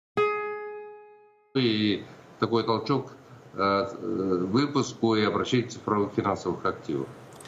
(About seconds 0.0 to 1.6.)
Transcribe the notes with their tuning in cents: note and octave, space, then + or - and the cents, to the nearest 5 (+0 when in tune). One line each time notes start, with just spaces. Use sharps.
G#4 +15